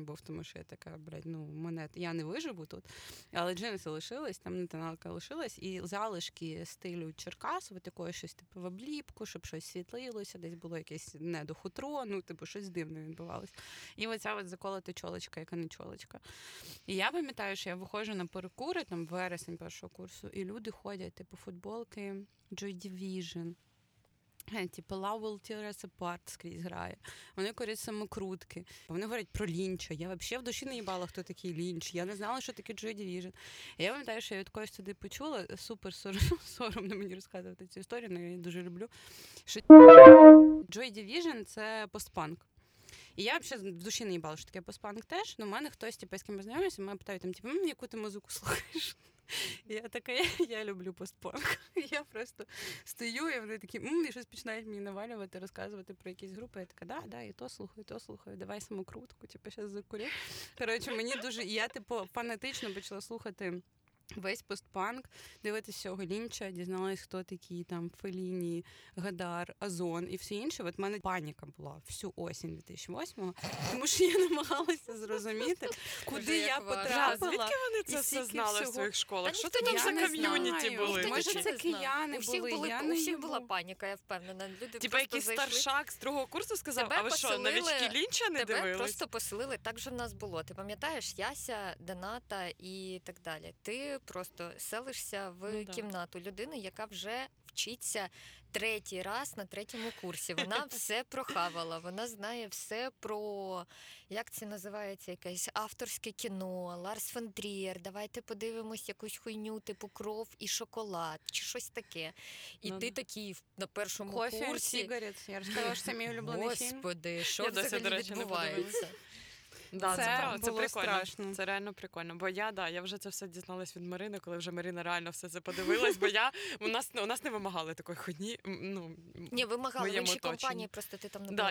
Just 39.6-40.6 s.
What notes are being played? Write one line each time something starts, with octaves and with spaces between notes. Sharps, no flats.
D#4
B4
E5
C5
D#4